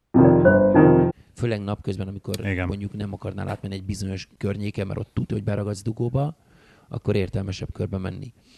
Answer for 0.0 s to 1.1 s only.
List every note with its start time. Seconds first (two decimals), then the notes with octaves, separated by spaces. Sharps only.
0.14 F2 C3 D#3
0.25 D5
0.45 G1 C5
0.74 F2 C3 D#3 D#4